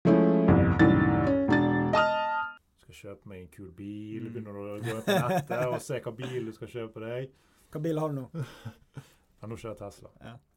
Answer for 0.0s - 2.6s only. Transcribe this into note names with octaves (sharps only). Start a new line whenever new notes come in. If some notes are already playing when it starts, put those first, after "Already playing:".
F3 G#3 A3 C#4 E4
G1 C2 F2
C2 F#2 A2 D#3 A6
C#4
E1 D4 A6
D#5 A5 D#6 F6